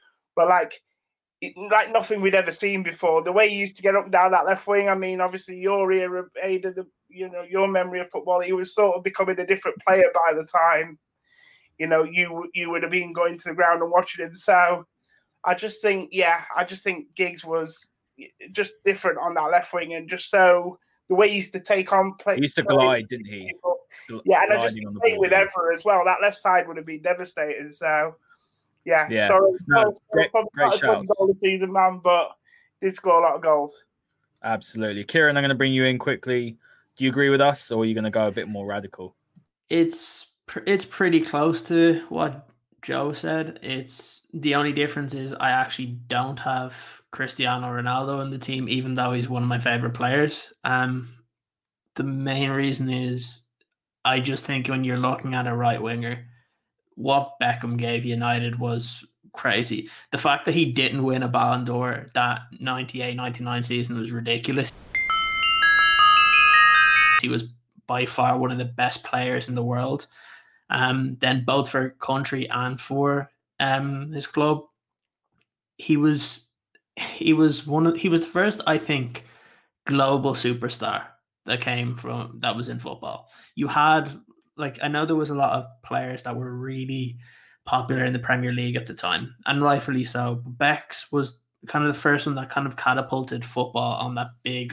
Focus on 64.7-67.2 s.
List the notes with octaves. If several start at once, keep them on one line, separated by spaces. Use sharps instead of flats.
C7
E6
F7
G#6
E6
D#6
E7
D#7
A#6
G6
C#7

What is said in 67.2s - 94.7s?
He was by far one of the best players in the world. Um, then both for country and for um, his club he was he was one of he was the first I think global superstar that came from that was in football. You had like I know there was a lot of players that were really popular in the Premier League at the time, and rightfully so. Beck's was kind of the first one that kind of catapulted football on that big